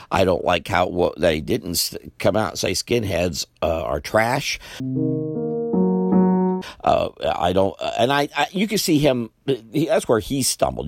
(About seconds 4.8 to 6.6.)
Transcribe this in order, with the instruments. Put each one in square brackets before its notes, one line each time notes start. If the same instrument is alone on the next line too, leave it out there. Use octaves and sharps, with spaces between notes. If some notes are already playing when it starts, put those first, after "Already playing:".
Already playing: [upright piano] C3
D#3
A#3
F#3
F#3